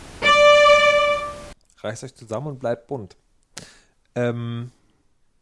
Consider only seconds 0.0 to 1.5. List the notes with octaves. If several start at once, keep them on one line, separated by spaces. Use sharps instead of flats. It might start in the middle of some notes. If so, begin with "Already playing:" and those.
D5